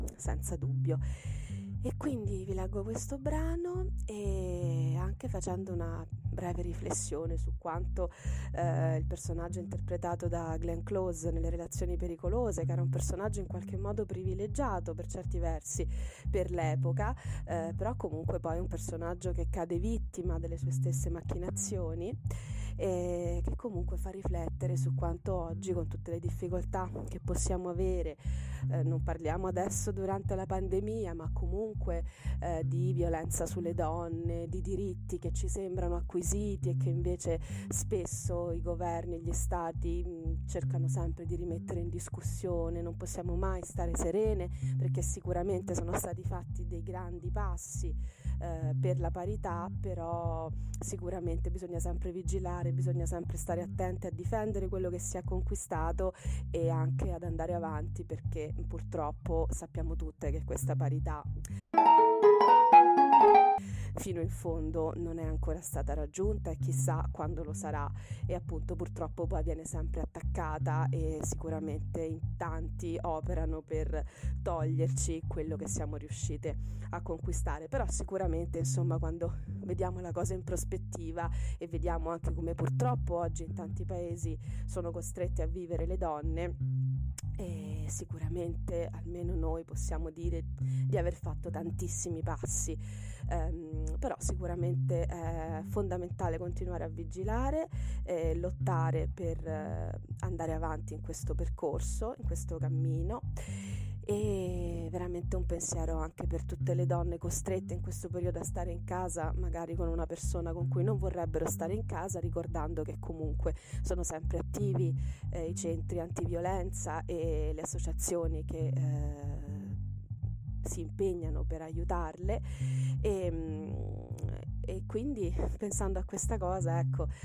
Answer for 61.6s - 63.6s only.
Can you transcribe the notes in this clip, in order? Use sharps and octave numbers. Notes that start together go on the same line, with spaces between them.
E4 A5
A#5
A4
G#4 B5
B5
B4 A#5
F4 G#5
C#4 G#5
A#5
G#4 A5
G#5
G5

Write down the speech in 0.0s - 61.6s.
senza dubbio. E quindi vi leggo questo brano e anche facendo una breve riflessione su quanto eh, il personaggio interpretato da Glenn Close nelle relazioni pericolose, che era un personaggio in qualche modo privilegiato per certi versi per l'epoca, eh, però comunque poi un personaggio che cade vittima delle sue stesse macchinazioni e che comunque fa riflettere su quanto oggi con tutte le difficoltà che possiamo avere, eh, non parliamo adesso durante la pandemia, ma comunque eh, di violenza sulle donne, di diritti che ci sembrano acquisiti e che invece spesso i governi e gli stati mh, mm, cercano sempre di rimettere in discussione, non possiamo mai stare serene perché sicuramente sono stati fatti dei grandi passi eh, per la parità, però sicuramente bisogna sempre vigilare, bisogna sempre stare attenti a difendere quello che si è conquistato e anche ad andare avanti perché purtroppo sappiamo tutte che questa parità